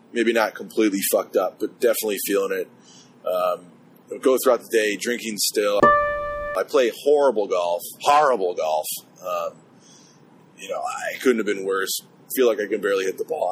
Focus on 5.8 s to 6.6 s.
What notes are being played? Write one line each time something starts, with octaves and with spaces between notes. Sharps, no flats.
D5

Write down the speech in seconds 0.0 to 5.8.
maybe not completely fucked up, but definitely feeling it. Um, go throughout the day drinking still.